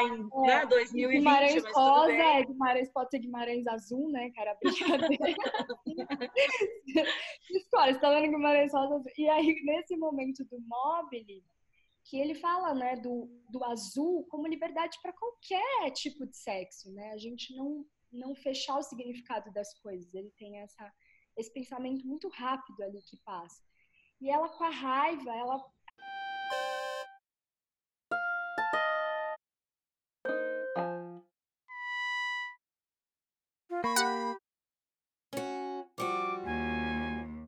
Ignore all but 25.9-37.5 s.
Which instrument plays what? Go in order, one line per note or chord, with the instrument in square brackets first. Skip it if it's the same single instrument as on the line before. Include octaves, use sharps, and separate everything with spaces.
[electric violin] G5
[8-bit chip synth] C5 D5 C6
[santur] F5
A5
D#5
[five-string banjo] A#3 D#4 [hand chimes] C5 G6
[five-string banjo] F3 G#5 A5
[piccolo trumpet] B5
[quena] F4
[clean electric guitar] A#3 [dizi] B5 [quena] C#6
[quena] G4 [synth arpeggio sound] F#5
[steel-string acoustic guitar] C#4 F#4
[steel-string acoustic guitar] F3 G3 F#4 [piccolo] D6
[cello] D#2 [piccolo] G#5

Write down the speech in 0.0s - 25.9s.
em é, né, 2020. Guimarães rosa, é, Guimarães pode ser Guimarães azul, né, cara? Brincadeira. História, você tá vendo Guimarães rosa E aí, nesse momento do mobile, que ele fala, né, do, do azul como liberdade para qualquer tipo de sexo, né? A gente não não fechar o significado das coisas. Ele tem essa esse pensamento muito rápido ali que passa. E ela, com a raiva, ela,